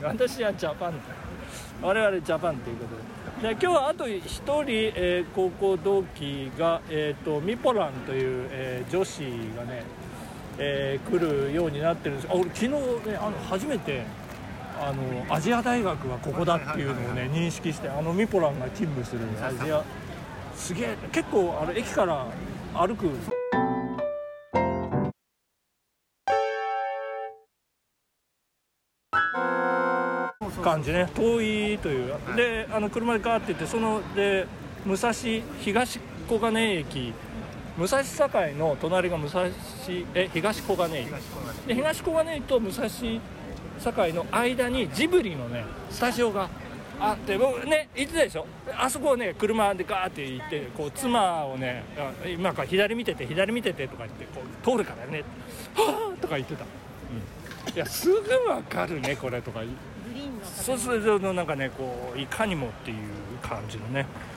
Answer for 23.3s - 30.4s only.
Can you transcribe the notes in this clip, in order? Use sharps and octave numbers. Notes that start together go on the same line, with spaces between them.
B4
B1 C3 A4 G5 B5 A6
D5
F1 C2 F4 C5 A#5 C7
E2 G#2 B2 D3 G3 B3
A4 C#5 G5
E6 F#6 G#6
F3 B3 C4 A#4 C5 F#5